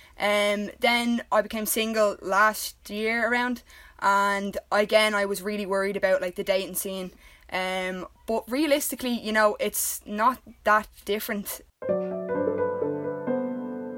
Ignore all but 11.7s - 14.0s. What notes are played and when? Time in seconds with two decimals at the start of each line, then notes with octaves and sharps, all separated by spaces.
11.82 C5
11.89 F#3 D5
12.11 E5
12.29 B4
12.34 G2 C5
12.47 A4
12.58 B4
12.81 D3 A4
13.04 B4
13.27 B3 C5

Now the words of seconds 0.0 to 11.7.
Um, then I became single last year around, and again I was really worried about like the dating scene. Um, but realistically, you know, it's not that different.